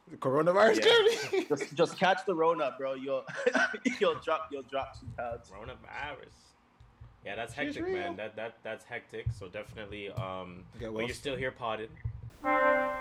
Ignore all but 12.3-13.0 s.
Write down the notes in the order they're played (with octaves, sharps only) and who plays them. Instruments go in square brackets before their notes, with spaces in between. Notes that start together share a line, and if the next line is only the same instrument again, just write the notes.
[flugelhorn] C4 [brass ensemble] D4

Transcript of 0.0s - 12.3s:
The coronavirus Yeah. just just catch the Rona, bro. You'll you'll drop you'll drop some pounds. Coronavirus. Yeah, that's hectic, man. That that that's hectic. So definitely, um, Get but you're still here potted.